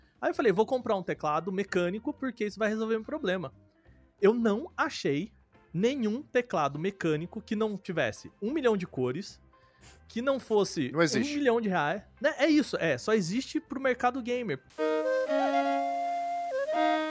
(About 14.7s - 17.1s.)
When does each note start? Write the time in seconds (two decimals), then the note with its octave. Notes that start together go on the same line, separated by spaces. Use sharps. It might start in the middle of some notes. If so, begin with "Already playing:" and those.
14.79 D#4 A#4
15.03 C5
15.27 C#4 D#5
15.40 G5
15.46 D#5
15.52 F5
15.64 F5
16.51 C5
16.59 C#5
16.67 D#5
16.74 D#4 F5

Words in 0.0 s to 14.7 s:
Aí eu falei, vou comprar um teclado mecânico porque isso vai resolver meu problema. Eu não achei nenhum teclado mecânico que não tivesse um milhão de cores, que não fosse Não um milhão de reais. Né, É isso, é, só existe pro mercado gamer.